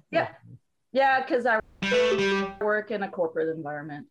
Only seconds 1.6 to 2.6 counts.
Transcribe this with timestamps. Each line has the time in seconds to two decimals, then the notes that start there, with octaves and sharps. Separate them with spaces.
1.83 G3
1.91 A3 B4
2.11 G4
2.19 G3
2.31 G4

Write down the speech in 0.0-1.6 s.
Yeah. Yeah, because I